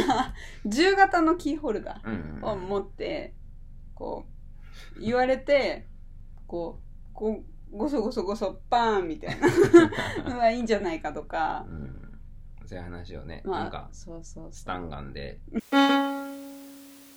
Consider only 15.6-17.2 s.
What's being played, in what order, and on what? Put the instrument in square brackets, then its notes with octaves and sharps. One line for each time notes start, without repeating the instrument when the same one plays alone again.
[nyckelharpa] C#4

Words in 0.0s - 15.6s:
銃型のキーホルダうん。ーを持って、こう、言われて、こう、こう、ごそごそごそ、パーンみたいなのがいいんじゃないかとかう、ん。そういう話をね、まあ、なんか、そうそうスタンガンで